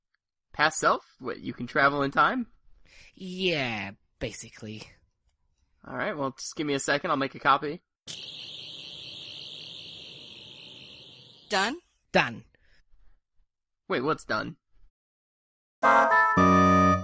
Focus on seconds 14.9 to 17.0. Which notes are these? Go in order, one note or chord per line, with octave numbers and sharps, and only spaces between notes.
A#3 C#4 C5 E5 A#5 D#6
A4 B5 A6
F#2 D5 D#5 D6